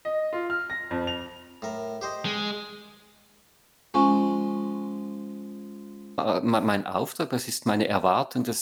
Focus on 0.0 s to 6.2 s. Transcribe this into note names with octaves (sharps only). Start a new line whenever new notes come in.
D#5
F4
F6
A#6
F2
F7
A2 A#4
G4 C5 D#5
G#3
F3 G#3 C#4 G#5 C#6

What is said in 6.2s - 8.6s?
äh, mein Auftrag? Was ist meine Erwartung? Das